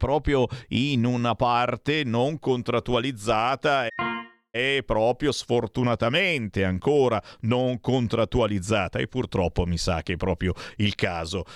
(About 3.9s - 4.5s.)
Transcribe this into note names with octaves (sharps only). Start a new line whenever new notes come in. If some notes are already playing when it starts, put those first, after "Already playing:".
Already playing: A#6
A#3 F4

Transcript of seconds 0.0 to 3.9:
proprio in una parte non contrattualizzata